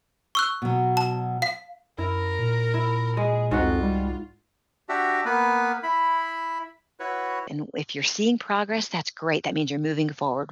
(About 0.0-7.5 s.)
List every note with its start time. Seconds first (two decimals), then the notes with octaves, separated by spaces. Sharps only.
0.35 C#6 E6 F#6
0.62 B2 F#3
0.97 A5
1.42 F5 B6
1.98 F#2 E4 A#4
2.39 A#2
2.74 E4
3.17 G#3 G#4
3.51 C2 F2 G#2 F4 F#4 F#5
3.81 G3
4.89 D4 F#4 G4 E5
5.26 A#3 B3 B4
5.83 E4 B5
7.00 E4 F#4 B4 C#5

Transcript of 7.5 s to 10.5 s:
And if you're seeing progress, that's great. That means you're moving forward.